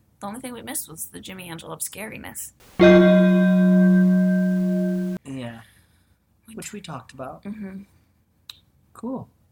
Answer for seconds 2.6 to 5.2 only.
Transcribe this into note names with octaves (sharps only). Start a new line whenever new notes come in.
F#3 F4 D#5 G6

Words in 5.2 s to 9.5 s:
Yeah, which we talked about. Mm-hmm. Cool.